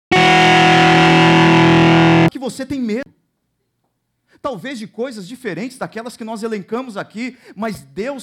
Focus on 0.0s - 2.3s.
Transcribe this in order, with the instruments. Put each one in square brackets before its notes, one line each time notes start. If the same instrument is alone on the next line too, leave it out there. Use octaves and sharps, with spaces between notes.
[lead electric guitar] E3 F#4